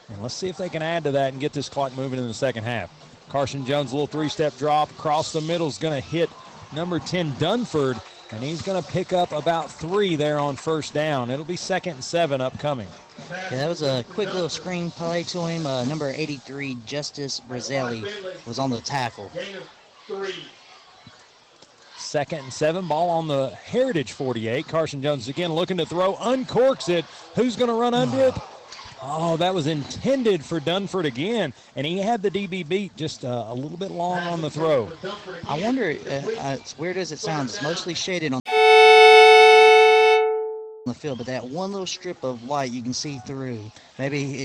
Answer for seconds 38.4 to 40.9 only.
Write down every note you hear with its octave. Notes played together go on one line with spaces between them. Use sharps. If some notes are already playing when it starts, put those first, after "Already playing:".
A4 F#5